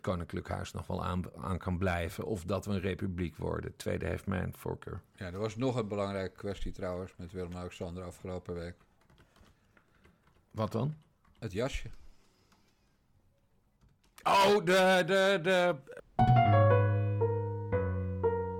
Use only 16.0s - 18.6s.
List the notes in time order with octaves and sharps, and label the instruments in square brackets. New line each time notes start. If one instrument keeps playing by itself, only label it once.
[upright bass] A#2 [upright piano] F#5
[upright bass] B2
[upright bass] A#2 [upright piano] F5
[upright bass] G#2
[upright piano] C#5
B4
A#4
[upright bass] F#2 [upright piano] B4
[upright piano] A#4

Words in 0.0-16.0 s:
Koninklijk Huis nog wel aan, aan, kan blijven. Of dat we een republiek worden. tweede heeft mijn voorkeur. Ja, er was nog een belangrijke kwestie trouwens met Willem-Alexander afgelopen week. Wat dan? Het jasje. Oh, de, de, de...